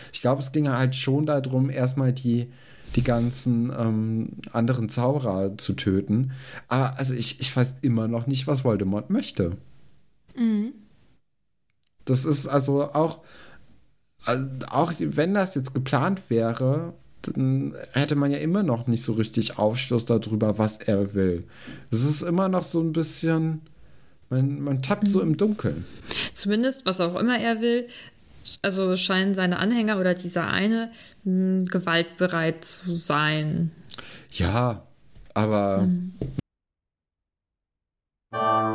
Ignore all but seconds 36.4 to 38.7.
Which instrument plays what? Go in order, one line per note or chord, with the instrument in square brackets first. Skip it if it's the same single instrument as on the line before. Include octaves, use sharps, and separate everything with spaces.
[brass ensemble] A2 [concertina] A3 D5 G5